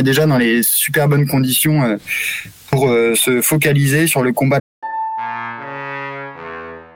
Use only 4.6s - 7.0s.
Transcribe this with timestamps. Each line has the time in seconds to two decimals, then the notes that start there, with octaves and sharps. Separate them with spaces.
4.83 A5
5.18 A#2
5.59 C#3
6.35 E2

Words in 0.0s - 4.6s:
déjà dans les super bonnes conditions pour se focaliser sur le combat